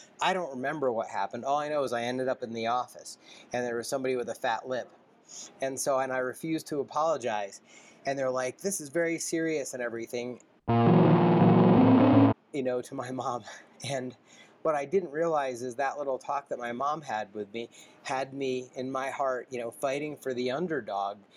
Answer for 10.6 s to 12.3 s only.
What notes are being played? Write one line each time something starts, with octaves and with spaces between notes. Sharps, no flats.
A#2
E3 F#3
A#2 D#3 F3
A#2 E3 F#3
A2 A#3 C4
C4 D4
A2 C#4